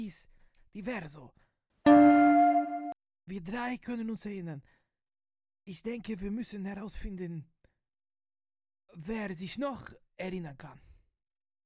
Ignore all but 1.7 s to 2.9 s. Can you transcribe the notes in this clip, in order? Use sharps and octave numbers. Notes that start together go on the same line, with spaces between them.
D4 F5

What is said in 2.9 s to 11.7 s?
Wir drei können uns erinnern. Ich denke, wir müssen herausfinden, wer sich noch erinnern kann.